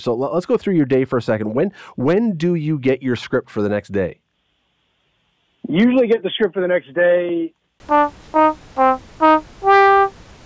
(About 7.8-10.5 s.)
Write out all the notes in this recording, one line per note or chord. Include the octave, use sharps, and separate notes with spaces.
D4
D#4
C4
D#4
G4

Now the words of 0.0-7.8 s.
So let's go through your day for a second. When when do you get your script for the next day? Usually get the script for the next day